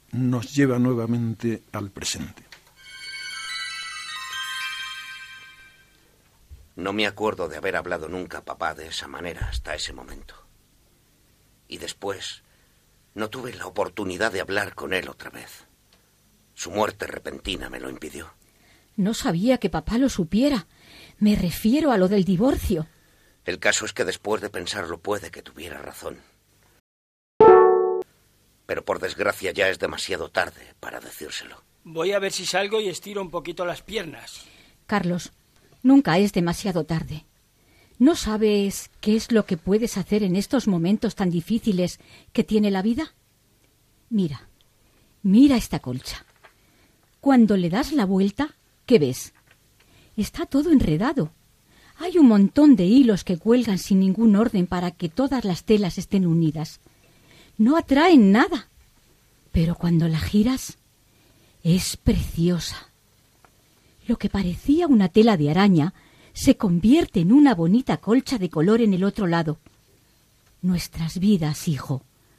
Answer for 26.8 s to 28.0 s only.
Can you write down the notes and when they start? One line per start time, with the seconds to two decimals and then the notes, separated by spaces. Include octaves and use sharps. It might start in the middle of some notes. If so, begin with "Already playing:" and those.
27.41 A4
27.44 A#4
27.48 F#4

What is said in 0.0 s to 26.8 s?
nos lleva nuevamente al presente. No me acuerdo de haber hablado nunca a papá de esa manera hasta ese momento. Y después no tuve la oportunidad de hablar con él otra vez. Su muerte repentina me lo impidió. No sabía que papá lo supiera. Me refiero a lo del divorcio. El caso es que después de pensarlo puede que tuviera razón.